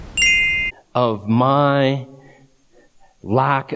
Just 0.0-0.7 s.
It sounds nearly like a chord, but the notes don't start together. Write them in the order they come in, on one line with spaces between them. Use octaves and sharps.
F7 C7 D#7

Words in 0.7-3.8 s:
of my lack